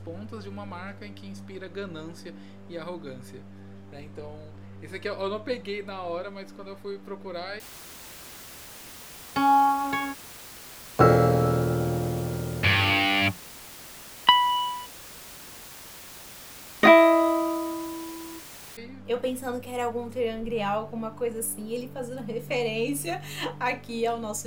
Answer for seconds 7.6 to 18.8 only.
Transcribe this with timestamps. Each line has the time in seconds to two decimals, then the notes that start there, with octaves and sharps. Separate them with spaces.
9.36 C#4
9.93 C#5
10.99 E1 F2 A#2 E6
12.65 G2
14.29 B5
16.83 E4 F4 D#5